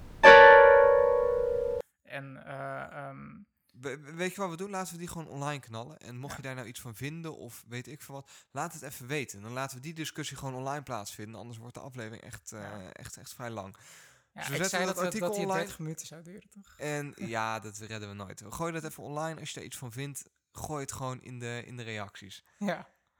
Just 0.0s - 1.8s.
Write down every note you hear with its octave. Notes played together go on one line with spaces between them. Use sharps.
A#4 B4 C#5 D5 A5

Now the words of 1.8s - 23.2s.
En eh, ehm, We- we- Weet je wat we doen? Laten we die gewoon online knallen. En mocht Ja. je daar nou iets van vinden of weet ik veel wat, laat het even weten. Dan laten we die discussie gewoon online plaatsvinden. Anders wordt de aflevering echt, Ja. echt, echt vrij lang. ja, Dus we ik zetten zei dat dat, artikel dat hij online. 30 minuten zou duren, toch? En ja, dat redden we nooit. Gooi dat even online. Als je daar iets van vindt, gooi het gewoon in de, in de reacties. Ja,